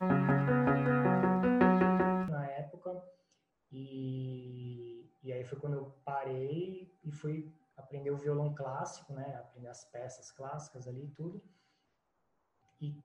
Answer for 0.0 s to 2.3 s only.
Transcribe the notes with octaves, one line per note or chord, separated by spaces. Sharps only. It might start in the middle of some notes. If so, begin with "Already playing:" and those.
Already playing: F#3
C#3
C#3
B3
C#3
B3
F#3
F#3
B3
F#3
F#3
F#3